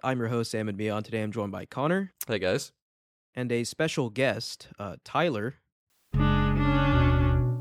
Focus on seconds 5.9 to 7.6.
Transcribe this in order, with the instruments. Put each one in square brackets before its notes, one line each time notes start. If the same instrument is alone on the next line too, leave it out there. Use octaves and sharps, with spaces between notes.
[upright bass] F#1 [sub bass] C#3 [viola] G#3 D4
[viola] C#4 D4
[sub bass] D#2 [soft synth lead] B2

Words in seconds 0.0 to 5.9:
I'm your host, Sam and Mion. Today I'm joined by Connor Hey guys. and a special guest, uh, Tyler.